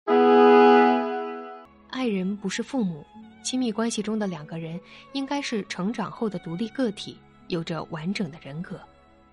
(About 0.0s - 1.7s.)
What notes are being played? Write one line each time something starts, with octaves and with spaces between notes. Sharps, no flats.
B3 E4 G#4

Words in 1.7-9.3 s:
爱人不是父母，亲密关系中的两个人应该是成长后的独立个体，有着完整的人格。